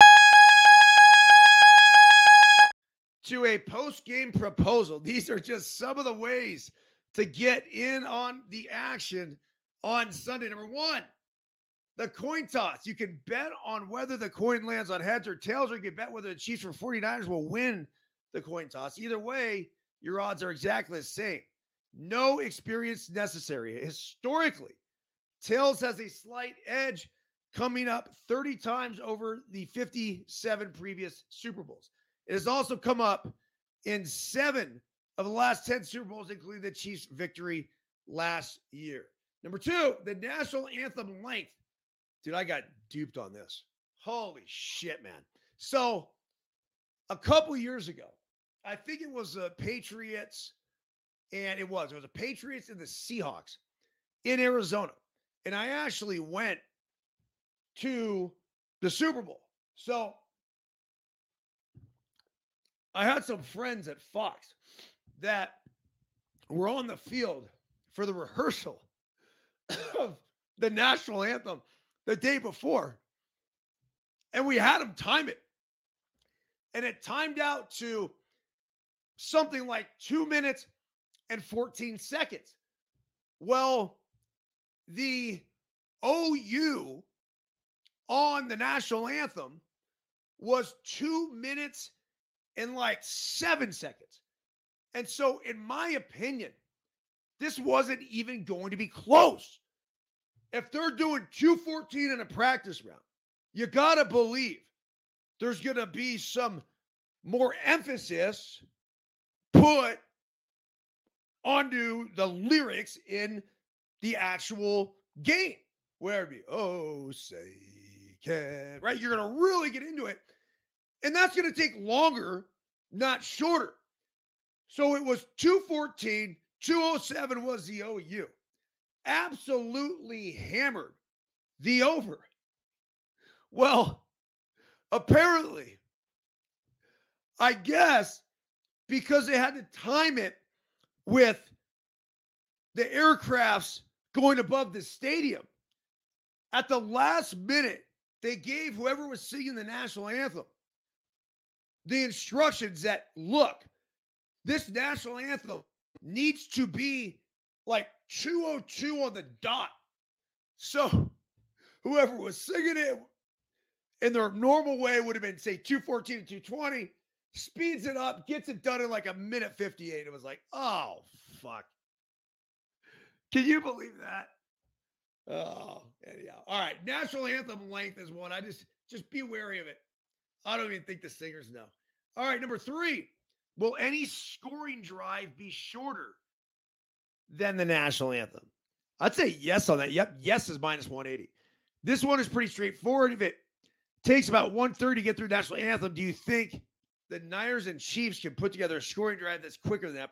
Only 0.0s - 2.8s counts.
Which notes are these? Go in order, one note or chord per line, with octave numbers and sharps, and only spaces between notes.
G#5 G#6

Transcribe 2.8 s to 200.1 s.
to a post game proposal. These are just some of the ways to get in on the action on Sunday. Number one, the coin toss. You can bet on whether the coin lands on heads or tails, or you can bet whether the Chiefs or 49ers will win the coin toss. Either way, your odds are exactly the same. No experience necessary. Historically, tails has a slight edge coming up 30 times over the 57 previous Super Bowls. It has also come up in seven of the last 10 Super Bowls, including the Chiefs' victory last year. Number two, the national anthem length. Dude, I got duped on this. Holy shit, man. So, a couple years ago, I think it was the Patriots, and it was. It was the Patriots and the Seahawks in Arizona. And I actually went to the Super Bowl. So I had some friends at Fox that were on the field for the rehearsal of the national anthem the day before. And we had them time it. And it timed out to something like two minutes and 14 seconds. Well, the OU on the national anthem was two minutes and like seven seconds. And so, in my opinion, this wasn't even going to be close. If they're doing 214 in a practice round, you got to believe there's going to be some more emphasis put onto the lyrics in the actual game. Where it be, oh, say can, right? You're going to really get into it. And that's going to take longer, not shorter. So it was 214, 207 was the OU. Absolutely hammered the over. Well, apparently, I guess because they had to time it with the aircrafts going above the stadium. At the last minute, they gave whoever was singing the national anthem the instructions that look, this national anthem needs to be like 202 on the dot. So whoever was singing it in their normal way would have been, say, 214 to 220, speeds it up, gets it done in like a minute 58. It was like, oh, fuck. Can you believe that? Oh, anyhow. All right. National anthem length is one. I just just be wary of it. I don't even think the singers know. All right, number three. Will any scoring drive be shorter than the national anthem? I'd say yes on that. Yep, yes is minus 180. This one is pretty straightforward. If it takes about 130 to get through national anthem, do you think the Niners and Chiefs can put together a scoring drive that's quicker than that?